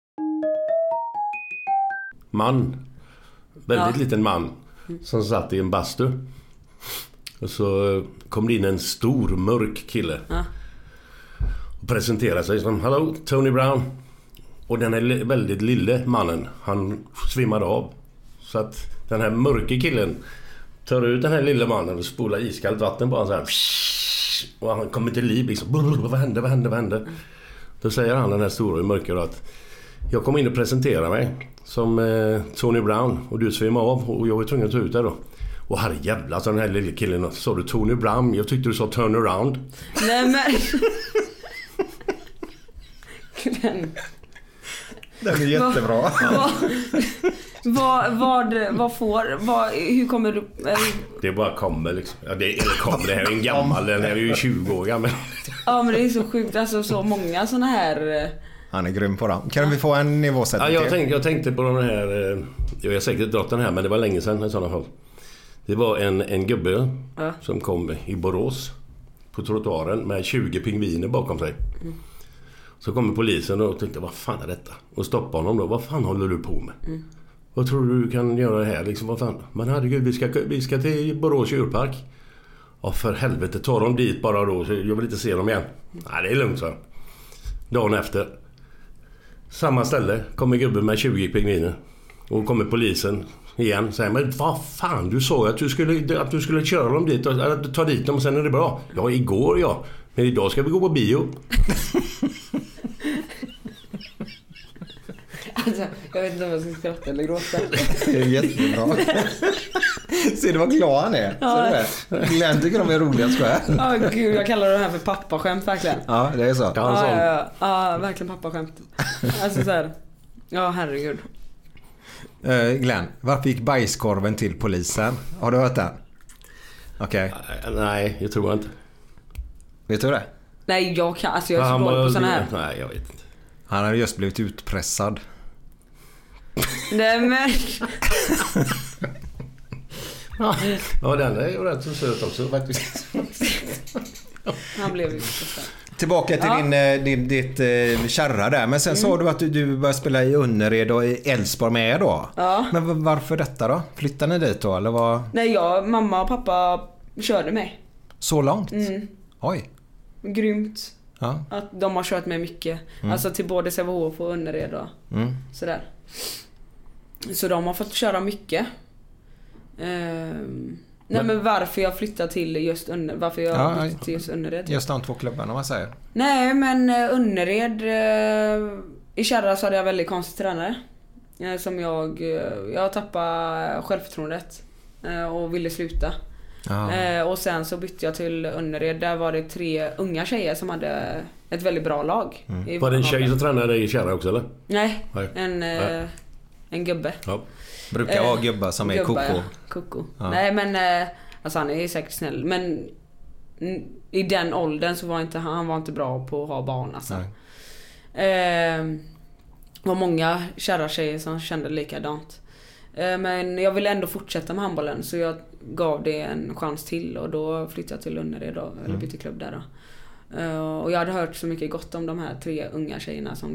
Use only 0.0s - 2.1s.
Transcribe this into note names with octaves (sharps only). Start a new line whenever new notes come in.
D#4
D#5
D#5
E5
A#5
G#5
D#7
D#7
G5
G6